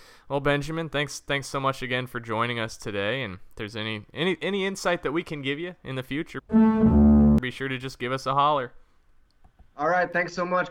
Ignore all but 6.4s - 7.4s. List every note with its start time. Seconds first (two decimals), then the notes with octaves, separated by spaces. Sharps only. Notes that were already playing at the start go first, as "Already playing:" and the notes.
6.54 A3
6.88 D2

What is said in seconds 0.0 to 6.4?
well, Benjamin, thanks thanks so much again for joining us today. And if there's any any any insight that we can give you in the future,